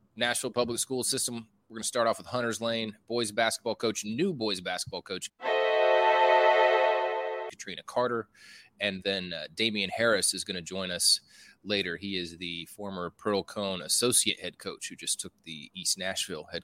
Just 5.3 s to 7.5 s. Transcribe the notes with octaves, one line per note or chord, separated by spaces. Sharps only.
F#4 A4 C5 D#5 E5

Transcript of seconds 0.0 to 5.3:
Nashville Public School System. We're going to start off with Hunters Lane boys basketball coach, new boys basketball coach